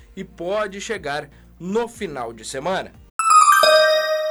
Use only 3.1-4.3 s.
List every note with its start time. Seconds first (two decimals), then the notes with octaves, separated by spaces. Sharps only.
3.19 E6
3.30 D#6
3.41 D6
3.52 G6
3.63 D#5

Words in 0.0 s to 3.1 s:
e pode chegar no final de semana.